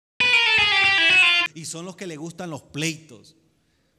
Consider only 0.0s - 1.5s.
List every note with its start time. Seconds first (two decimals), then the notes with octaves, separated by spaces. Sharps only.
0.21 B4
0.33 A#4
0.46 A4
0.58 G#4
0.72 G4
0.84 G4
0.98 E4
1.10 F#4
1.22 F4